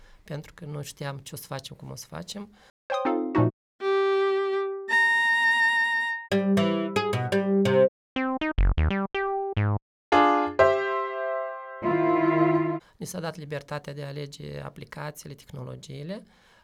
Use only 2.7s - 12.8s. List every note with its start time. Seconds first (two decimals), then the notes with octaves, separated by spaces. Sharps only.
2.90 C5 C#5 G5 C6 D#6
3.05 C4 D#4 F4 A4 F5
3.35 A#2 F3 A3 D#4 F#4
3.82 G4
4.90 A#5
6.32 G3
6.57 E3
6.96 G#4
7.13 B2
7.32 G3
7.65 C3
8.16 C4
8.41 D#4
8.58 F#1
8.77 D#2
8.90 G3
9.14 G4
9.57 G#2
10.12 D4 F4 G#4
10.59 G4 C5 E5
11.85 D#3 E4 F4